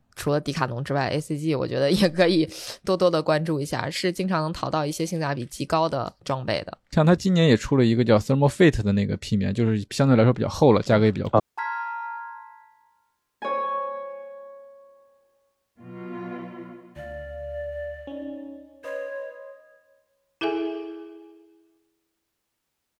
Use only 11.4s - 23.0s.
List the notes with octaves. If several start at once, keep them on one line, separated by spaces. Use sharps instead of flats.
A5 A#5 C6 F6 G#6 B6
C#5 G#5
B2 F#3 F4
D2 D5 F5
C#4 D#4
B4 C#5 D#5 C6
E4 G#4 A4 E5 G#5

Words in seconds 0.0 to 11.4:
除了迪卡侬之外，ACG 我觉得也可以 多多的关注一下，是经常能淘到一些性价比极高的装备的。像它今年也出了一个叫 Thermal Fit 的那个皮棉，就是相对来说比较厚了，价格也比较贵。